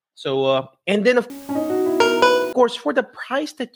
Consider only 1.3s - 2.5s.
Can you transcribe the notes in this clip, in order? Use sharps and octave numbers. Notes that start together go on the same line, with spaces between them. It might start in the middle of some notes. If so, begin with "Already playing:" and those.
Already playing: C#4
C#4
D#4
F#4
E4
E4 A#4
B4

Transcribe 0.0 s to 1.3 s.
so uh and then of